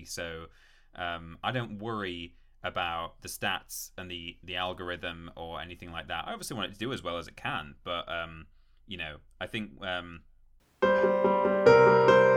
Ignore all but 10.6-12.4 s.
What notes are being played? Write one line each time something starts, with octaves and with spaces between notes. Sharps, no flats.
G3 C5
G3
G3
G3
C3 A#4
G3
G3 C5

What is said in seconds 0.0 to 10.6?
So um, I don't worry about the stats and the the algorithm or anything like that. I obviously want it to do as well as it can, but um, you know, I think um,